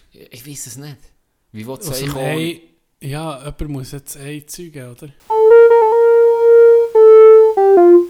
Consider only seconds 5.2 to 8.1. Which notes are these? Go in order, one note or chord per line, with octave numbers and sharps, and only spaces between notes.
A4
A#4
A#4
A4
A#4
A4
G4
F4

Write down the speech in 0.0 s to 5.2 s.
ich weiß es nicht. Wie will das Ei kommen? Ja, jemand muss jetzt Ei zeugen, oder?